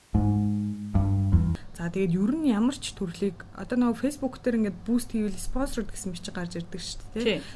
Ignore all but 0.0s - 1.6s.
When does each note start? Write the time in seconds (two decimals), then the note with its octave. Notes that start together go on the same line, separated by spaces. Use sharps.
0.15 G#2
0.95 G2
1.33 E2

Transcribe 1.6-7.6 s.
За тэгээд ер нь ямар ч төрлийг одоо нөгөө фэйсбુક дээр ингээд буст хийвэл спонсорд гэсэн бичиг гарч ирдэг шүү дээ.